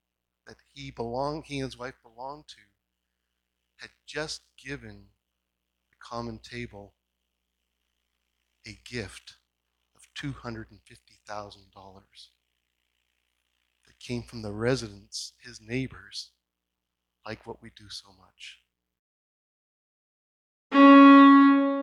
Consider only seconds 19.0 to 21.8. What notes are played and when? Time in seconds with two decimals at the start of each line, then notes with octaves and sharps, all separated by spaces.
20.72 C#4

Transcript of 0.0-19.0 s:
that he belonged, he and his wife belonged to, had just given common table a gift of $250,000 that came from the residents, his neighbors, like what we do so much,